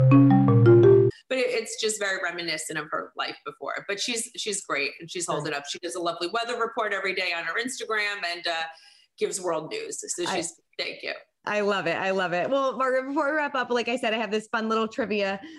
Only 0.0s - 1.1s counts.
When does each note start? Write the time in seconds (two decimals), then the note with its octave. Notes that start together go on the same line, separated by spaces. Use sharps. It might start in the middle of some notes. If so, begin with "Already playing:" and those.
Already playing: C3
0.11 C#4
0.30 G3
0.48 A#2
0.66 F4
0.83 G4